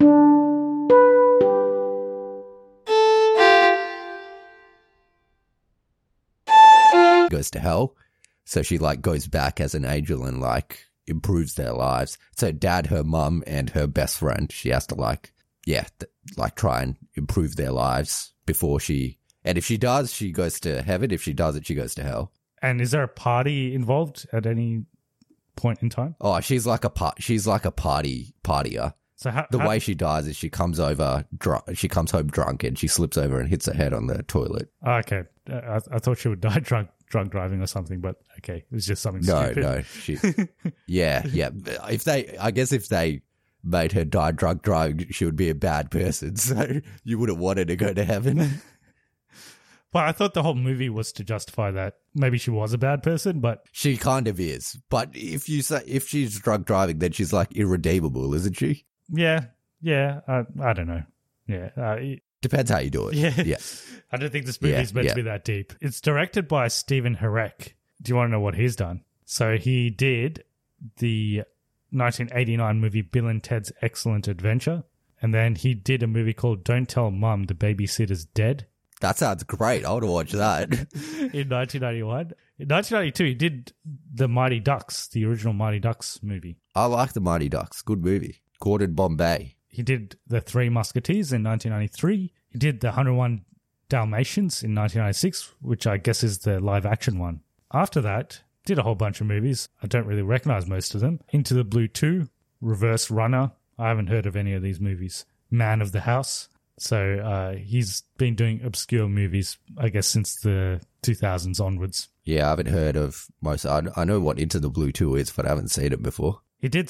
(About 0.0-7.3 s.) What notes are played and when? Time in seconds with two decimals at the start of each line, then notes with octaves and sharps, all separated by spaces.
0.01 D4
0.90 B4
1.41 G4
2.87 A4
3.36 F4 G4
6.49 A5
6.95 F4